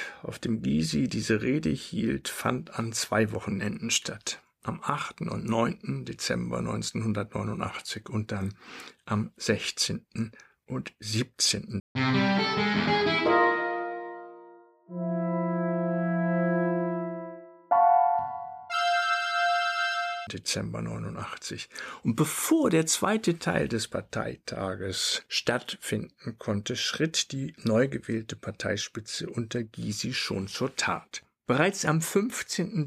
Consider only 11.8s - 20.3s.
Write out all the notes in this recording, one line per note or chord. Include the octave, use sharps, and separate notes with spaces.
C3
G3
A4
G#3
E2
G#4
E4
F4 A#4 D#5
F3 E4
F5 F#5 A5 B5 C#6
F5 E6 G6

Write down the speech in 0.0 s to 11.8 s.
auf dem Gysi diese Rede hielt, fand an zwei Wochenenden statt. Am 8. und 9. Dezember 1989 und dann am 16 und 17.